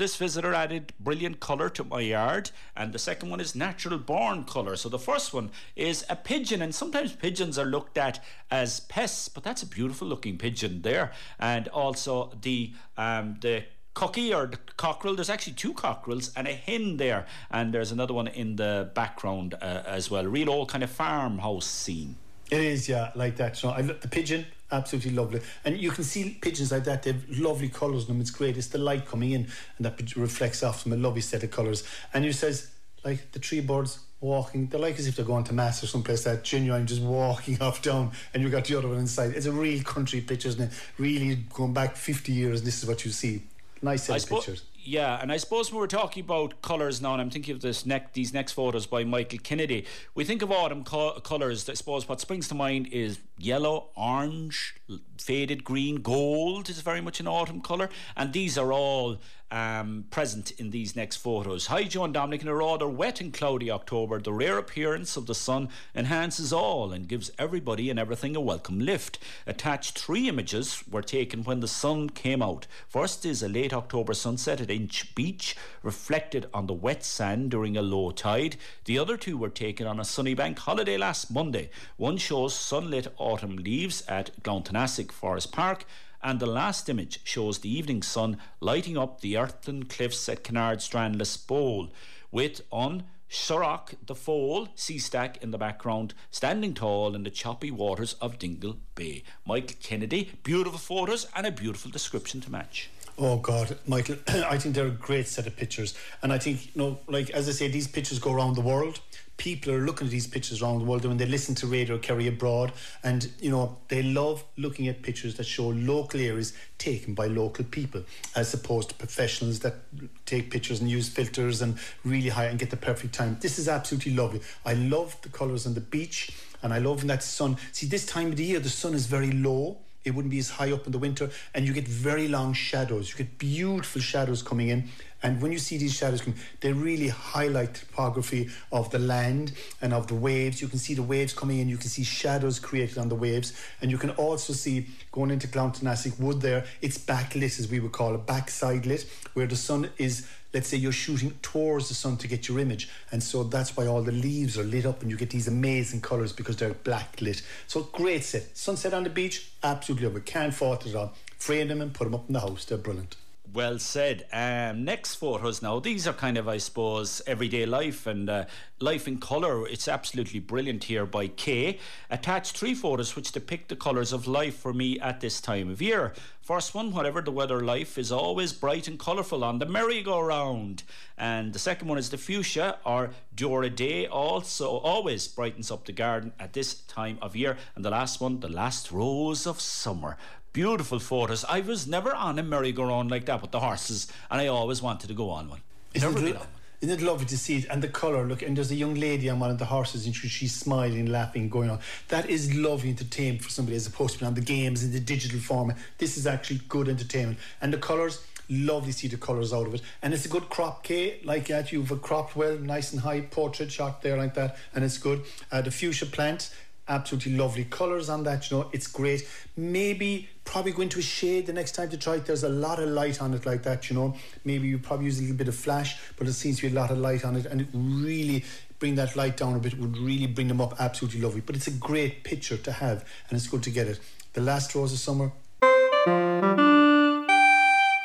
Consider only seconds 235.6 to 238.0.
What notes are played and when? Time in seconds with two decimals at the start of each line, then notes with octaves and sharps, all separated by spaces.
235.62 C5
235.92 D5
236.06 F3
236.42 G3
236.58 D4
237.28 G5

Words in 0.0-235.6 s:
This visitor added brilliant colour to my yard, and the second one is natural born colour. So the first one is a pigeon, and sometimes pigeons are looked at as pests, but that's a beautiful looking pigeon there. And also the um, the cucky or the cockerel. There's actually two cockerels and a hen there, and there's another one in the background uh, as well. Real old kind of farmhouse scene. It is, yeah, like that. So I, look, the pigeon, absolutely lovely, and you can see pigeons like that. They've lovely colours in them. It's great. It's the light coming in, and that reflects off them a lovely set of colours. And you says like the tree birds walking. They're like as if they're going to mass or someplace that genuine, just walking off down, and you got the other one inside. It's a real country picture, isn't it? Really going back fifty years, and this is what you see. Nice set I of spo- pictures. Yeah, and I suppose when we're talking about colours now, and I'm thinking of this neck, these next photos by Michael Kennedy, we think of autumn co- colours. I suppose what springs to mind is yellow, orange, faded green, gold is very much an autumn colour, and these are all um, present in these next photos. Hi, Joe and Dominic. In a rather wet and cloudy October, the rare appearance of the sun enhances all and gives everybody and everything a welcome lift. Attached three images were taken when the sun came out. First is a late October sunset at Inch Beach, reflected on the wet sand during a low tide. The other two were taken on a sunny bank holiday last Monday. One shows sunlit autumn leaves at Glanteenassig Forest Park, and the last image shows the evening sun lighting up the earthen cliffs at Kinard Strand Bowl, with An Searrach the Foal, sea stack in the background, standing tall in the choppy waters of Dingle Bay. Michael Kennedy, beautiful photos and a beautiful description to match. Oh God, Michael, I think they're a great set of pictures, and I think you know, like as I say, these pictures go around the world. People are looking at these pictures around the world when they listen to Radio Kerry abroad, and you know they love looking at pictures that show local areas taken by local people, as opposed to professionals that take pictures and use filters and really high and get the perfect time. This is absolutely lovely. I love the colours on the beach, and I love that sun. See, this time of the year, the sun is very low it wouldn't be as high up in the winter, and you get very long shadows. You get beautiful shadows coming in, and when you see these shadows come, they really highlight the topography of the land and of the waves. You can see the waves coming in. You can see shadows created on the waves, and you can also see going into Glanteenassig Wood there. It's backlit, as we would call it, backside lit, where the sun is let's say you're shooting towards the sun to get your image. And so that's why all the leaves are lit up and you get these amazing colours because they're black lit. So great set. Sunset on the beach, absolutely it. Can't fault it at all. Frame them and put them up in the house. They're brilliant. Well said. Um, next photos now. These are kind of, I suppose, everyday life and uh, life in colour. It's absolutely brilliant here by Kay. Attached three photos which depict the colours of life for me at this time of year. First one, whatever the weather, life is always bright and colourful on the merry-go-round. And the second one is the fuchsia or deora Dé, also always brightens up the garden at this time of year. And the last one, the last rose of summer Beautiful photos. I was never on a merry-go-round like that with the horses, and I always wanted to go on one. Isn't never it, isn't it lovely to see it? And the colour, look, and there's a young lady on one of the horses, and she's smiling, laughing, going on. That is lovely entertainment for somebody as opposed to being on the games in the digital format. This is actually good entertainment. And the colours, lovely to see the colours out of it. And it's a good crop, Kay, like that. You've cropped well, nice and high portrait shot there like that, and it's good. Uh, the fuchsia plant, absolutely lovely colours on that you know it's great. Maybe probably go into a shade the next time to try it. There's a lot of light on it like that you know. Maybe you probably use a little bit of flash but it seems to be a lot of light on it and it really bring that light down a bit it would really bring them up absolutely lovely. But it's a great picture to have and it's good to get it. The last rose of summer